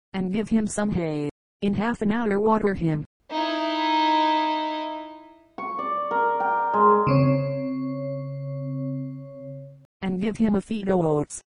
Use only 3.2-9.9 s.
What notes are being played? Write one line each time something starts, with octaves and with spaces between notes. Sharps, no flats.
D#4 E4
C#6
D5
A#4
G5
G#3
C#3 C4 C#5